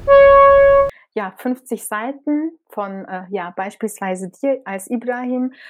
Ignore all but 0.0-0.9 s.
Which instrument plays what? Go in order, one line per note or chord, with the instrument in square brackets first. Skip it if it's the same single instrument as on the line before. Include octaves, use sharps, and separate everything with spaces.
[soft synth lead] C#5